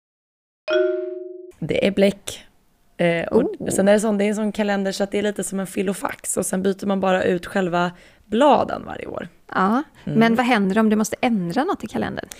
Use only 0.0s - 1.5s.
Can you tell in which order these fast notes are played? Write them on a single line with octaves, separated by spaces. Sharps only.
D#5 F4 F#4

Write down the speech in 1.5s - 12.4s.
Det är bläck. Eh, och oh. sen är det, sån, det är en sån kalender så att det är lite som en filofax och sen byter man bara ut själva bladen varje år. Ja, mm. men vad händer om du måste ändra något i kalendern?